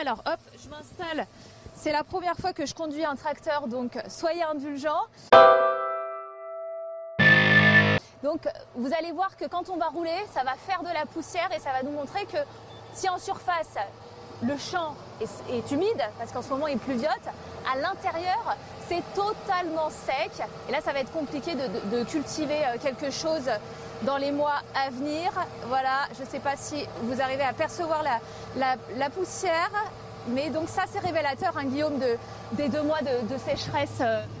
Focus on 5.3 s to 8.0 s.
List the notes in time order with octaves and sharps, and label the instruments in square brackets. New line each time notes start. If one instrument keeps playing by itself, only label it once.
[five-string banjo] G4 B4 C5 [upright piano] E5 D6 E6
[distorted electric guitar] G#2 D#3 [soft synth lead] A6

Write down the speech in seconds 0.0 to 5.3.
Alors hop, je m'installe. C'est la première fois que je conduis un tracteur, donc soyez indulgents.